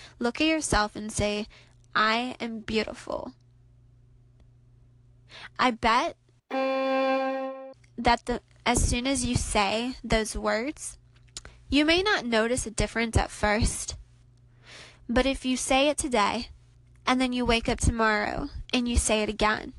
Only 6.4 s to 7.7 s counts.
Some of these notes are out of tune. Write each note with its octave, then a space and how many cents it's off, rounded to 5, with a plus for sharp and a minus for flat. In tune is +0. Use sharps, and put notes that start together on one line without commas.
C4 +30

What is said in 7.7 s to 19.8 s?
that the as soon as you say those words, you may not notice a difference at first. But if you say it today, and then you wake up tomorrow and you say it again.